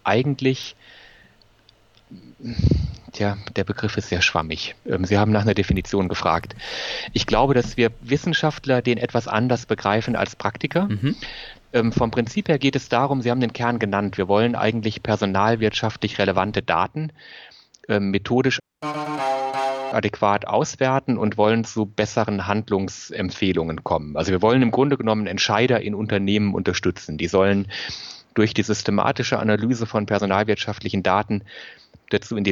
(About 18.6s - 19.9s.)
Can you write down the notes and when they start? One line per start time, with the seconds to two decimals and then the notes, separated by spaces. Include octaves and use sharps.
18.82 D3
18.94 D3
19.06 D3
19.17 C3
19.54 C3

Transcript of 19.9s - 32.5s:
adäquat auswerten und wollen zu besseren Handlungsempfehlungen kommen. Also wir wollen im Grunde genommen Entscheider in Unternehmen unterstützen. Die sollen durch die systematische Analyse von personalwirtschaftlichen Daten dazu in die